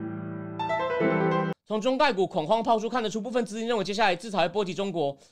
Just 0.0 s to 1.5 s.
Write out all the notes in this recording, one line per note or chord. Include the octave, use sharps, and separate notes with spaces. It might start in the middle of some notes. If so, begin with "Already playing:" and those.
Already playing: A2 E3 G3
A5
E5
C5
B4
E3 G3 C4 A4
A4
G4
C5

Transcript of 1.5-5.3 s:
从中概股恐慌抛出看得出，部分资金认为接下来制裁会波及中国。